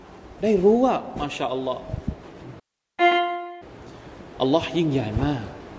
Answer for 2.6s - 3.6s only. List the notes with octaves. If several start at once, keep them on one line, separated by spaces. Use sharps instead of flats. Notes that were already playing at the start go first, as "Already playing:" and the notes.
F4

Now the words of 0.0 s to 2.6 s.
ได้รู้ว่ามาชาอัลลอฮ์